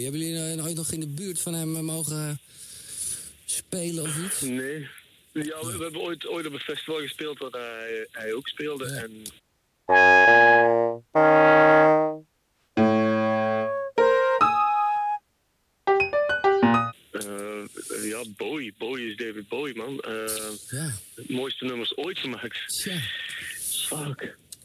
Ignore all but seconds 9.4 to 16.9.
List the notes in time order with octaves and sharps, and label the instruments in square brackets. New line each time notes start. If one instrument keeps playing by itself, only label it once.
[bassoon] F#2 [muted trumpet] G#5
[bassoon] A#2
[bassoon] D#3 [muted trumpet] C#4
[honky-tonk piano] A2 [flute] C#5
[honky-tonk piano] A#4 [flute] C5
[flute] G#5 [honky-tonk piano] D#6 E6
[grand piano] G4
D#7
D5
F#6
G4
A#2
D#6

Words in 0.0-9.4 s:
Hebben jullie eh, ooit nog in de buurt van hem eh, mogen spelen of iets? Nee, Ja, we, we hebben ooit, ooit op een festival gespeeld waar hij, hij ook speelde. En